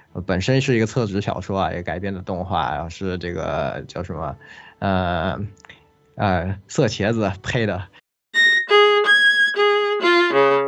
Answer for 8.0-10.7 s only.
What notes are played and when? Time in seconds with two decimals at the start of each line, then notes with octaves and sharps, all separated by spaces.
8.34 A#6
8.68 G#4
9.06 G#6
9.57 G#4
10.01 F4
10.33 C#3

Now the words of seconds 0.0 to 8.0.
呃本身是一个厕纸小说啊，也改编的动画，然后是这个叫什么，呃呃色茄子配的